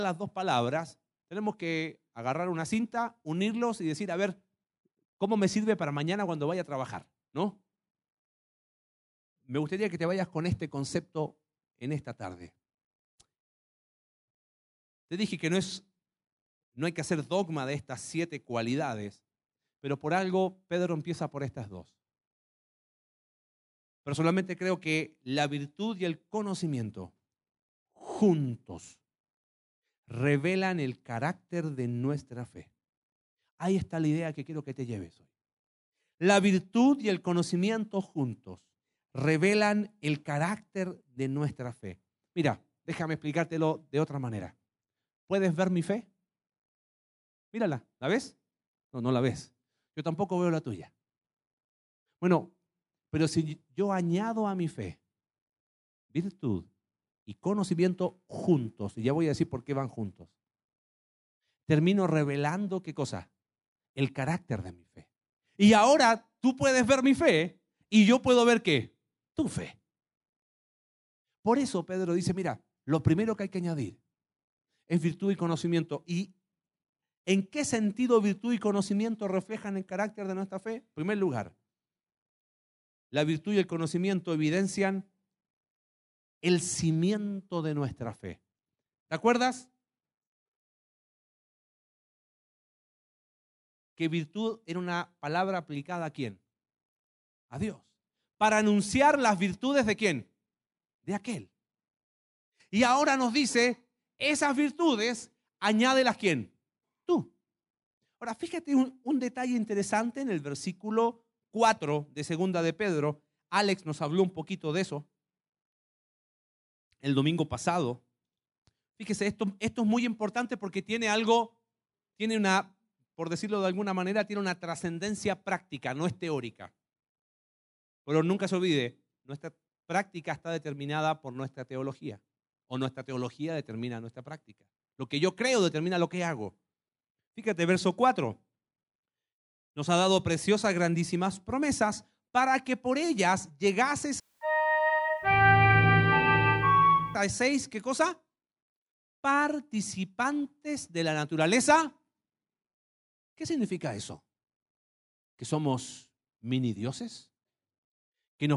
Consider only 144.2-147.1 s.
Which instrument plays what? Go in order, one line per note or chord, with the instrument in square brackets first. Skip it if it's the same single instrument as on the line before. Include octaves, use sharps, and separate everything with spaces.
[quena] D#5 [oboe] A#5
[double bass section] A1 E2 D#3 [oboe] G4 [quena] G5
[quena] A5
C#6